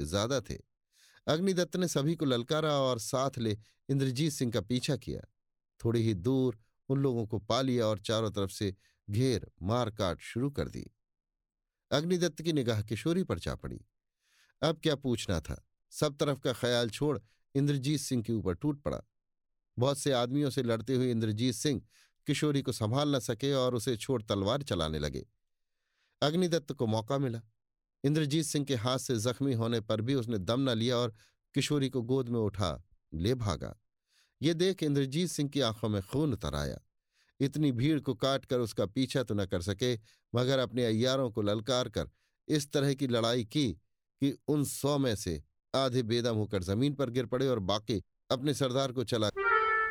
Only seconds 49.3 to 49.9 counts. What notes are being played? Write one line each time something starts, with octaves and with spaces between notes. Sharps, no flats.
G4
A#4
A4